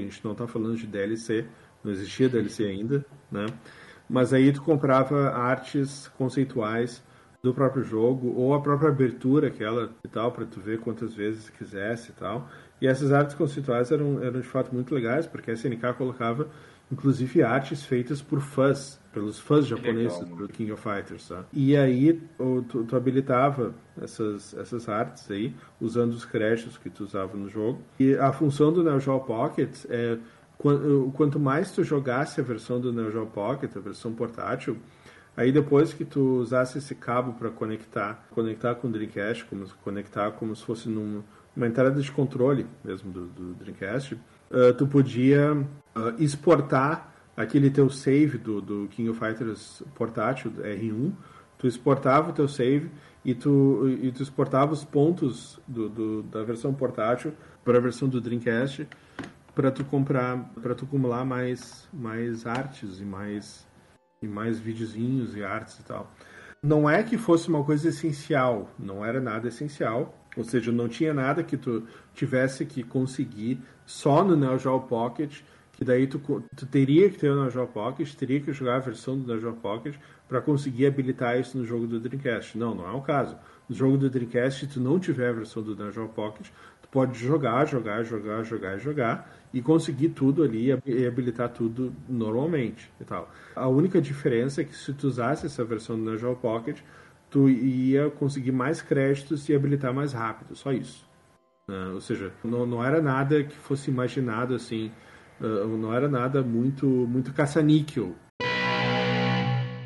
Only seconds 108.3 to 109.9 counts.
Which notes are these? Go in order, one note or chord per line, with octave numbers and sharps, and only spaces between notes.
B1 B4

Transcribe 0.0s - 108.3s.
gente não está falando de DLC, não existia DLC ainda, né? Mas aí tu comprava artes conceituais do próprio jogo ou a própria abertura aquela e tal para tu ver quantas vezes quisesse e tal. E essas artes conceituais eram, eram de fato muito legais porque a SNK colocava inclusive artes feitas por fãs, pelos fãs japoneses Legal, do King of Fighters, tá? E aí tu, tu, habilitava essas, essas artes aí, usando os créditos que tu usava no jogo. E a função do Neo Geo Pocket é quanto mais tu jogasse a versão do Neo Geo Pocket, a versão portátil, Aí depois que tu usasse esse cabo para conectar, conectar com o Dreamcast, como conectar como se fosse numa entrada de controle mesmo do, do Dreamcast, uh, tu podia uh, exportar aquele teu save do, do King of Fighters portátil R1, tu exportava o teu save e tu, e tu exportava os pontos do, do da versão portátil para a versão do Dreamcast para tu comprar, para tu acumular mais, mais artes e mais e mais videozinhos e artes e tal. Não é que fosse uma coisa essencial, não era nada essencial, ou seja, não tinha nada que tu tivesse que conseguir só no Neo Geo Pocket, que daí tu, tu teria que ter o Neo Pocket, teria que jogar a versão do Neo Pocket para conseguir habilitar isso no jogo do Dreamcast. Não, não é o caso. No jogo do Dreamcast, se tu não tiver a versão do Neo Pocket, tu pode jogar, jogar, jogar, jogar, jogar e conseguir tudo ali e habilitar tudo normalmente e tal. A única diferença é que se tu usasse essa versão do Neo Pocket, tu ia conseguir mais créditos e habilitar mais rápido, só isso. Uh, ou seja, não, não era nada que fosse imaginado assim, não era nada muito muito caça-níquel.